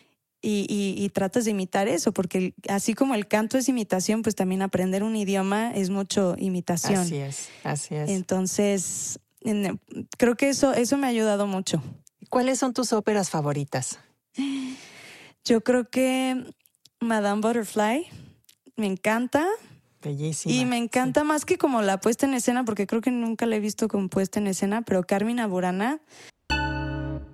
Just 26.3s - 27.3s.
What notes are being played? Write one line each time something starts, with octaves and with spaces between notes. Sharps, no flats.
C#2 C#3 D#4 A5 F#6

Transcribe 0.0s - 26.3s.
Y, y, y, tratas de imitar eso, porque así como el canto es imitación, pues también aprender un idioma es mucho imitación. Así es, así es. Entonces, creo que eso, eso me ha ayudado mucho. ¿Cuáles son tus óperas favoritas? Yo creo que Madame Butterfly me encanta. Bellísima. Y me encanta más que como la puesta en escena, porque creo que nunca la he visto como puesta en escena, pero Carmina Burana